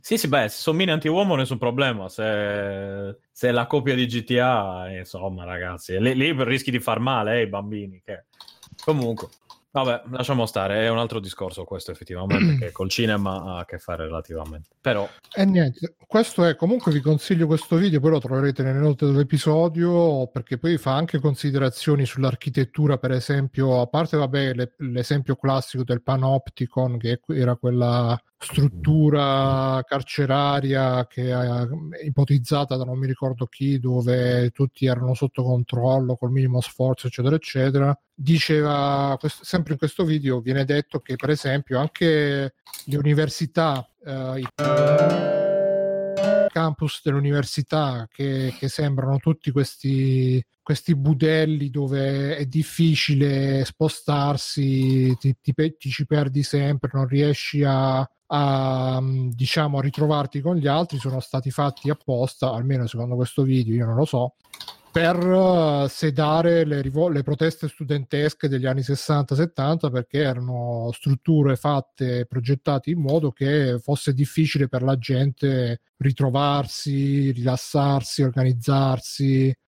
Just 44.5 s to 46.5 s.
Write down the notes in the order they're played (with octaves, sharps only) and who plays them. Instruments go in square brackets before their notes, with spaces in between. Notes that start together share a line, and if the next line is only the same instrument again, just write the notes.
[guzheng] D3
C3
D3
D#3
F3
G3
G3
G#3